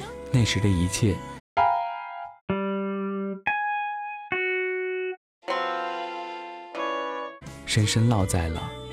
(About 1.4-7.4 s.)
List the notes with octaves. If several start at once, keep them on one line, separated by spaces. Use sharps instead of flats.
F5 G5 G#5 A#5 B5
G3
G#5
F#4
F#3 C4 F4 A4 B4 F5
E3 C#4 B4 C#5 D5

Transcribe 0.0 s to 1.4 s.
那时的一切，